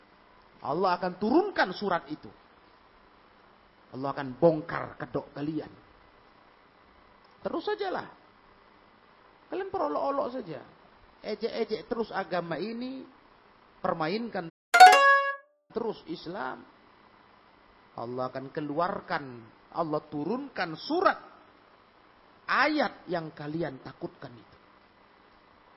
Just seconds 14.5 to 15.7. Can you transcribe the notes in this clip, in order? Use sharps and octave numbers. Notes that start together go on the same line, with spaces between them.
F5
F#5
G#4
C#5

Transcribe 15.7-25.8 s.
terus Islam. Allah akan keluarkan. Allah turunkan surat. Ayat yang kalian takutkan itu.